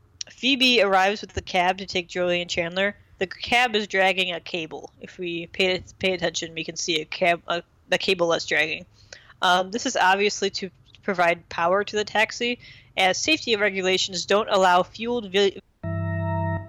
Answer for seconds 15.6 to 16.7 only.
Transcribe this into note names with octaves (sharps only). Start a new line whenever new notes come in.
G2 E3 E5 A#5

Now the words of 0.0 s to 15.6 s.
Phoebe arrives with the cab to take Joey and Chandler. The cab is dragging a cable. If we pay pay attention, we can see a cab, a, the cable that's dragging. Um, this is obviously to provide power to the taxi, as safety regulations don't allow fueled ve-